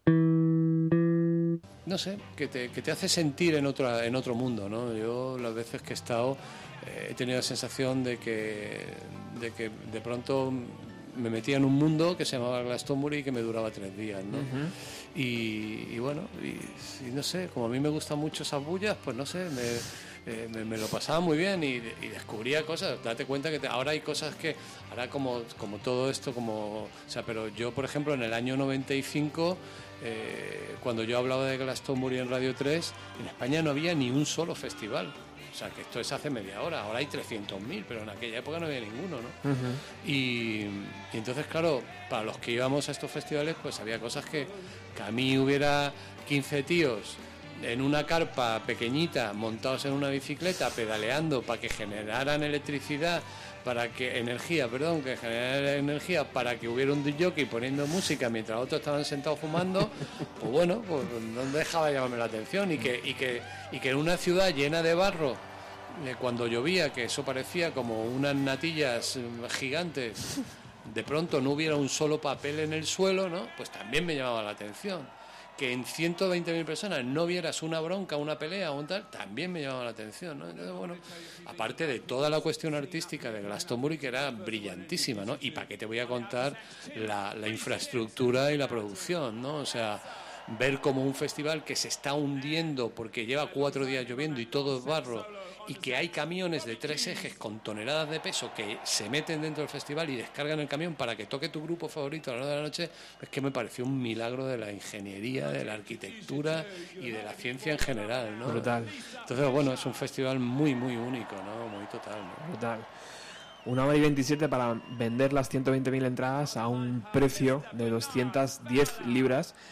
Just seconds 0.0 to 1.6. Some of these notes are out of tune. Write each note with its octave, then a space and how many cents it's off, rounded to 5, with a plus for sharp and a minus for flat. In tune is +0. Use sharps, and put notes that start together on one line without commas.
E3 -25
E3 +35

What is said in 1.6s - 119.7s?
no sé, que te, que te hace sentir en, otra, en otro mundo, ¿no? Yo las veces que he estado eh, he tenido la sensación de que, de que de pronto me metía en un mundo que se llamaba Glastonbury y que me duraba tres días, ¿no? y, y bueno, y, y no sé, como a mí me gustan mucho esas bullas, pues no sé, me, eh, me, me lo pasaba muy bien y, y descubría cosas. Date cuenta que te- ahora hay cosas que, ahora como, como todo esto, como, o sea, pero yo, por ejemplo, en el año 95, eh, cuando yo hablaba de Glastonbury en Radio 3, en España no había ni un solo festival. O sea, que esto es hace media hora, ahora hay 300.000, pero en aquella época no había ninguno, ¿no? Y, y entonces, claro, para los que íbamos a estos festivales, pues había cosas que, que a mí hubiera 15 tíos en una carpa pequeñita, montados en una bicicleta, pedaleando para que generaran electricidad, para que energía, perdón, que generaran energía para que hubiera un jockey poniendo música mientras otros estaban sentados fumando, pues bueno, pues no dejaba de llamarme la atención y que, y que, y que en una ciudad llena de barro eh, cuando llovía, que eso parecía como unas natillas eh, gigantes, de pronto no hubiera un solo papel en el suelo, ¿no? Pues también me llamaba la atención. Que en 120.000 personas no vieras una bronca, una pelea o un tal, también me llamaba la atención, ¿no? Entonces, bueno, aparte de toda la cuestión artística de Glastonbury, que era brillantísima, ¿no? Y para qué te voy a contar la, la infraestructura y la producción, ¿no? O sea, ver como un festival que se está hundiendo porque lleva cuatro días lloviendo y todo es barro y que hay camiones de tres ejes con toneladas de peso que se meten dentro del festival y descargan el camión para que toque tu grupo favorito a la hora de la noche, es que me pareció un milagro de la ingeniería, de la arquitectura y de la ciencia en general, ¿no? Brutal. Entonces, bueno, es un festival muy, muy único, ¿no? Muy total, ¿no? Brutal. Una hora y 27 para vender las 120.000 entradas a un precio de 210 libras.